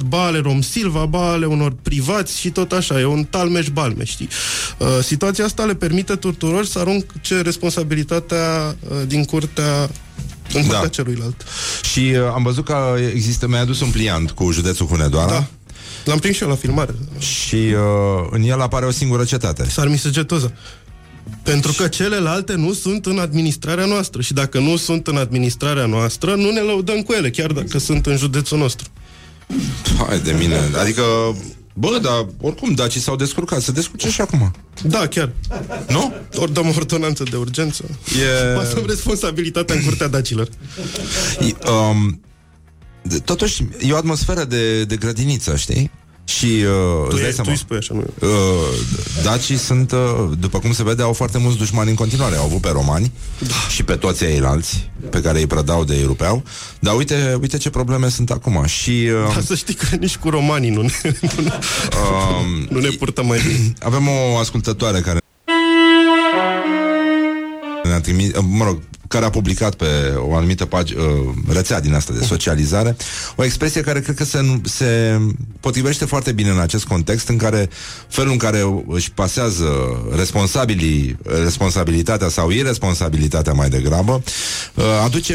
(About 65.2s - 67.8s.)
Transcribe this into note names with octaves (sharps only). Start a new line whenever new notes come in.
E4
F#3
D#4
D4